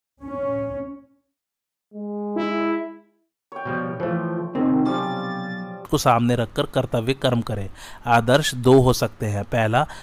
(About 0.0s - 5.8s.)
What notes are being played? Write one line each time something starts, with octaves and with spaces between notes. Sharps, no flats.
C#4
G#3
E4
C#5 G5
B2 F3 G3
E3 F3 A3
C3 D#3 C4
B1 F3 G3 C#4 A6